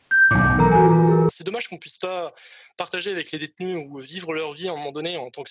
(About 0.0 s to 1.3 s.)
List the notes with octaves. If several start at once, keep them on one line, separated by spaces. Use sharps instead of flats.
G6
B1 A2 D6
E3 A4 A#4 A#5
F#4 A4 G#5
F4
G#4 A#4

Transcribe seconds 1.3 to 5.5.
C'est dommage qu'on puisse pas partager avec les détenus ou vivre leur vie à un moment donné en tant que